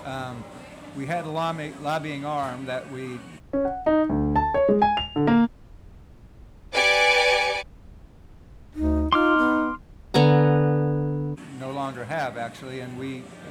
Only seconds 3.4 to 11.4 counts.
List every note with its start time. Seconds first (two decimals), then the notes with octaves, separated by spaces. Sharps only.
3.53 C#4
3.65 F#5
3.86 D#4
4.09 D2
4.36 A5
4.54 C#5
4.69 G#3
4.82 G#5
4.97 F7
5.16 D3
5.27 A#3
6.73 G4 B4 D5 G#5 D6 C#7
8.75 D2 D#4
9.12 D#4 F4 C6 D6 F6
9.38 B3
10.14 D3 B3 G#5 A#5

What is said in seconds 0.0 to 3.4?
Um, we had a lobby, lobbying arm that we